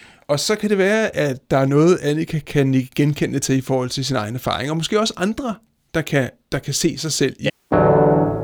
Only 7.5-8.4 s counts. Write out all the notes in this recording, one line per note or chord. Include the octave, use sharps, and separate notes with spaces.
A1 E2 D3 F#3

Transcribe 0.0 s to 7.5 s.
Og så kan det være, at der er noget, Annika kan genkende til i forhold til sin egen erfaring, og måske også andre, der kan, der kan se sig selv ja.